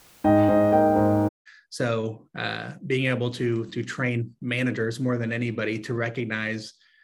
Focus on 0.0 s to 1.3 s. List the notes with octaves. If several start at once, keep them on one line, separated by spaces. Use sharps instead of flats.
G#2 D#5 G5
G#2 C5 D#5
A#3 D#5 G5
G#2 C5 D#5